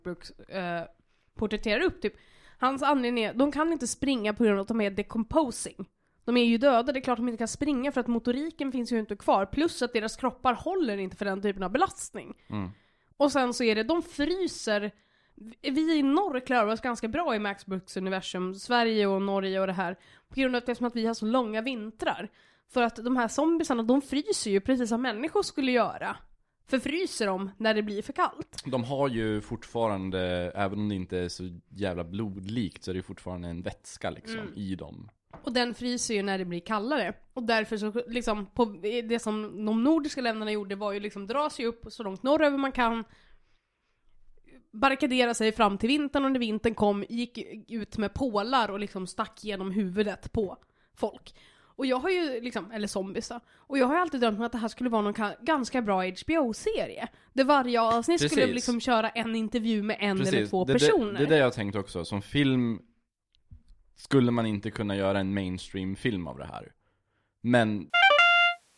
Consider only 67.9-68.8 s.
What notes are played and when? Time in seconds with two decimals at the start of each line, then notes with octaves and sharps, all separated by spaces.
67.94 F5
68.02 G5
68.10 D5
68.18 F5